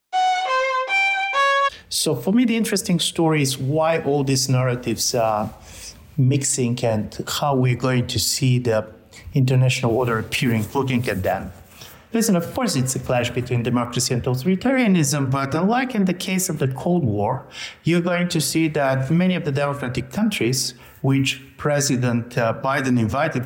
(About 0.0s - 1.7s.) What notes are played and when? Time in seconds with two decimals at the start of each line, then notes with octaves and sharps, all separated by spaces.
0.13 F#5
0.48 C5
0.88 G5
1.33 C#5